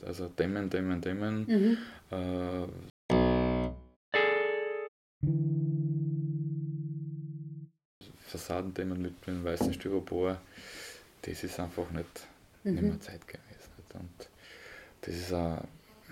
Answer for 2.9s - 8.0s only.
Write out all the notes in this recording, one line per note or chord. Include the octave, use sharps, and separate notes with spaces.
B1
G#4 A4 D5
D3 E3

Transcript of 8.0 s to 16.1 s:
Fassaden dämmen mit, mit weißen Styropor, das ist einfach nicht, mhm. nicht mehr zeitgemäß. Nicht? Und das ist auch,